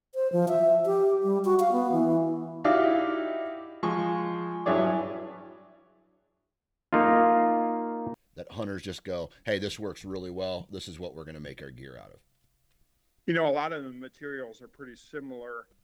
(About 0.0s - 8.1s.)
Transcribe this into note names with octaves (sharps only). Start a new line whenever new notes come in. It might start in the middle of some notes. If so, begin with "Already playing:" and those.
C5
F3
E5
G4
G3
F#4
F5
B3
E3
D#4 E4 F#4 G4 D5 F5
F3 G#3 C#6
G2 F#3 E4 G#4 C#5 D5
A#3 D#4 F4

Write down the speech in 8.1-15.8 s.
that hunters just go hey this works really well. This is what we're going to make our gear out of you know a lot of the materials are pretty similar